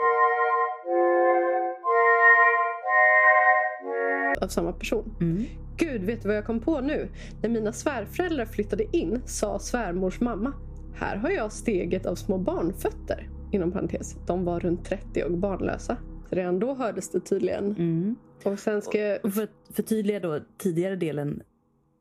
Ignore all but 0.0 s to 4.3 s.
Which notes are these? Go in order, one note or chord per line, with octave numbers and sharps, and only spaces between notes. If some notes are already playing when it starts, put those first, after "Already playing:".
Already playing: A#4 D#5 F#5 C6
F4 G#4 C5 F#5
A#4 F5 C6
C5 D#5 F#5
C#4 F#4 A#4 F5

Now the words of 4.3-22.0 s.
av samma person. Mm. Gud, vet du vad jag kom på nu? När mina svärföräldrar flyttade in sa svärmors mamma Här har jag steget av små barnfötter. Inom parentes, de var runt 30 och barnlösa. Så redan då hördes det tydligen. Mm. Och sen ska. Och för att förtydliga då tidigare delen.